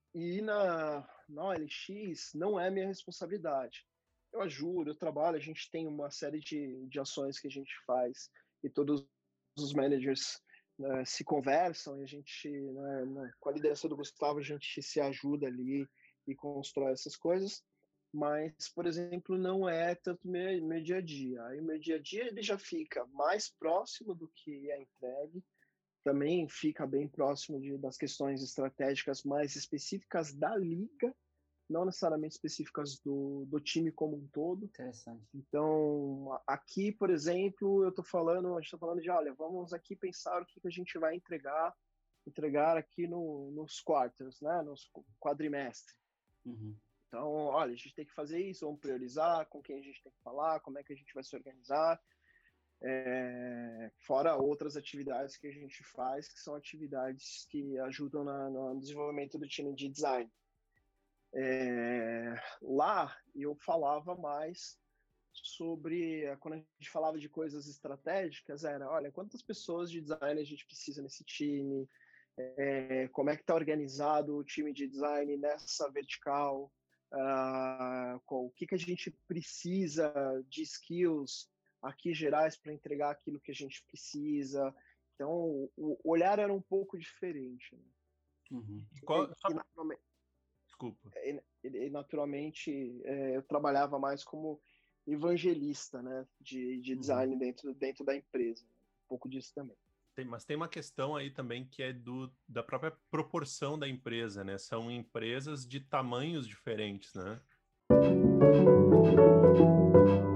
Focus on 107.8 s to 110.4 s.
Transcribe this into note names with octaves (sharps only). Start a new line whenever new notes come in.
C#2 B4 D5
F#3
C#2
D3 A4 C#5
F#3
B4
G2
E3 A4
F#2
A4 C#5
E3
F#2 B4
E3
F#2
G2 B4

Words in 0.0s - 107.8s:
e na, na OLX não é minha responsabilidade eu ajudo, eu trabalho, a gente tem uma série de, de ações que a gente faz e todos os managers né, se conversam e a gente, né, com a liderança do Gustavo, a gente se ajuda ali e constrói essas coisas. Mas, por exemplo, não é tanto meu, meu dia a dia. Aí, meu dia a dia ele já fica mais próximo do que é entregue, também fica bem próximo de, das questões estratégicas mais específicas da liga não necessariamente específicas do, do time como um todo. Interessante. Então, aqui, por exemplo, eu estou falando, a gente está falando de, olha, vamos aqui pensar o que, que a gente vai entregar, entregar aqui no, nos quartos, né, nos quadrimestre. Uhum. Então, olha, a gente tem que fazer isso, vamos priorizar com quem a gente tem que falar, como é que a gente vai se organizar. É, fora outras atividades que a gente faz, que são atividades que ajudam na, no desenvolvimento do time de design. É, lá eu falava mais sobre quando a gente falava de coisas estratégicas era olha quantas pessoas de design a gente precisa nesse time é, como é que está organizado o time de design nessa vertical uh, o que que a gente precisa de skills aqui gerais para entregar aquilo que a gente precisa então o olhar era um pouco diferente né? uhum. Qual, e, Desculpa. E, e naturalmente, é, eu trabalhava mais como evangelista, né, de, de uhum. design uhum. dentro, dentro da empresa. Um pouco disso também. Tem, mas tem uma questão aí também que é do, da própria proporção da empresa, né? São empresas de tamanhos diferentes, né?